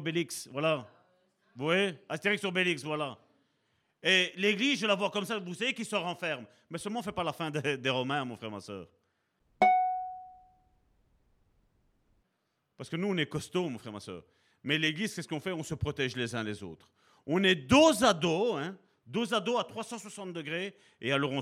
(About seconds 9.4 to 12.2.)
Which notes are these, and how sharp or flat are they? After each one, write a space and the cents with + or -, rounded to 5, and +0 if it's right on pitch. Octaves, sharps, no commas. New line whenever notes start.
F#5 +0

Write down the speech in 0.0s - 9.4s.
Obélix, voilà. Vous voyez? Astérix Obélix, voilà. Et l'église, je la vois comme ça, vous savez, qui se renferme. Mais seulement, on ne fait pas la fin des, Romains, mon frère, ma soeur.